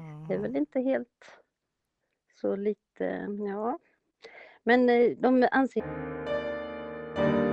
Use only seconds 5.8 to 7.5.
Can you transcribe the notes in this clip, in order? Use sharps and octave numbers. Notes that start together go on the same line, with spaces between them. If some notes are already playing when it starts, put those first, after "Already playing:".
Already playing: D#2 D3 C4 D#4
D5
D#2 D3 G3 A#3 D#4 D5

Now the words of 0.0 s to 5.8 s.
är väl inte helt så lite, ja. Men eh, de anser